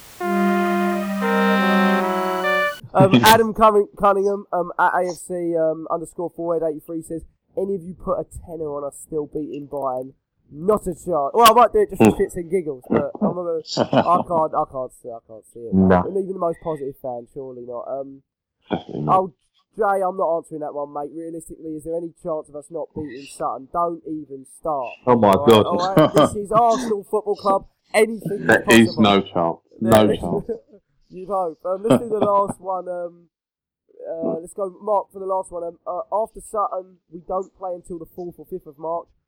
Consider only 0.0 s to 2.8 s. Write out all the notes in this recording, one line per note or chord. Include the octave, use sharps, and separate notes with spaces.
G3 F4 D#5
C4 A#4
F#3
E4 F#6
D5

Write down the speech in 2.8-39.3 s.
Um, Adam Cunningham um, at AFC um, underscore four eight eighty three says, "Any of you put a tenner on us still beating Bayern? Not a chance. Well, I might do it just for shits and giggles, but I'm gonna, I can't. I can't see. I can't see it. No. Even the most positive fan, surely not. Um. Oh, Jay, I'm not answering that one, mate. Realistically, is there any chance of us not beating Sutton? Don't even start. Oh my All right, god! all right? This is Arsenal Football Club. Anything is There is possible. no chance. No There- chance. You'd hope. Um, let's do the last one. Um, uh, let's go, Mark, for the last one. Um, uh, after Sutton, we don't play until the fourth or fifth of March.